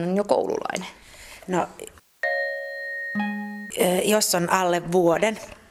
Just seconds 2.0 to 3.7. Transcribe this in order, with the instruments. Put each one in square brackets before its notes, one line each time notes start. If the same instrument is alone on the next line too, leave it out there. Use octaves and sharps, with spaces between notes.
[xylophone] C#5 D#5 F5 [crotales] A#6
[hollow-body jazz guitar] G#3 G#5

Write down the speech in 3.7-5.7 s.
jos on alle vuoden,